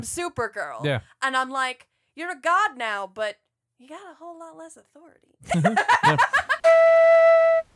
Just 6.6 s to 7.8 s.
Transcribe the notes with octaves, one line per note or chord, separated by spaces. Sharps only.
E5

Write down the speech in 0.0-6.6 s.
Supergirl. Yeah. And I'm like, you're a god now, but you got a whole lot less authority.